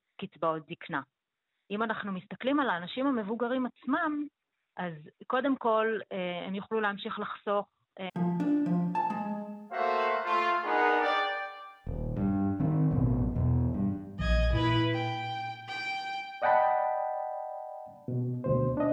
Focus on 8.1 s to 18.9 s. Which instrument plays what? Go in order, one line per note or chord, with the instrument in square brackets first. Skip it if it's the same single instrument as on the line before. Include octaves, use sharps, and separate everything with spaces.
[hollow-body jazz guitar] F3
D4
F3
A5
G#3
[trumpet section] A3 A#3 F#4 C5 E5 F5
A3 F4
B3 D4 D#4 G#4 A#4 F#5
D5 G5
[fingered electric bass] D#1
G2
D#3 C4
A1 F#2 B2
E2 B2
G2
[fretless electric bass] A#1 E3 [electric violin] D#5 G#6
[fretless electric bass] A#2 [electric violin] E4 B4
[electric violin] G5
G5
[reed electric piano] D5 D#5 F#5 G5 A5 B5
B2
D2 B2 C5
D4 D#5